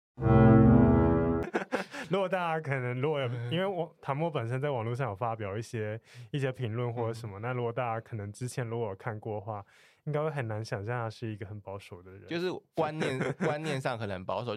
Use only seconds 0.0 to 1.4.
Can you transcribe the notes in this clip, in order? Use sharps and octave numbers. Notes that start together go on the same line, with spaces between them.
C2 A2
E2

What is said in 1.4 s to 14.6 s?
如果大家可能，如果有因为我唐墨本身在网络上有发表一些一些评论或者什么，那如果大家可能之前如果有看过的话。应该会很难想象他是一个很保守的人，就是观念 观念上可能很保守。